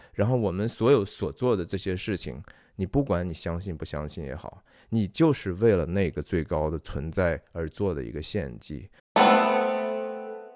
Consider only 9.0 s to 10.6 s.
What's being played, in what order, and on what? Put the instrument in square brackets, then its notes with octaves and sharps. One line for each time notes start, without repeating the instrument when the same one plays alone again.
[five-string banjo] A3 B3 C4 B4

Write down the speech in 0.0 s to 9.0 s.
然后我们所有所做的这些事情。你不管你相信不相信也好，你就是为了那个最高的存在而做的一个献祭。